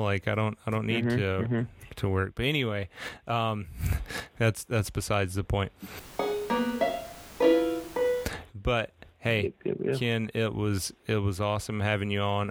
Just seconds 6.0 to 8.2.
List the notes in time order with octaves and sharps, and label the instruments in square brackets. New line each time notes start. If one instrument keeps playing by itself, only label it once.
[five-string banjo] G#4 F#5
A#3 B3
E5 F5
E4 F4 B4
B4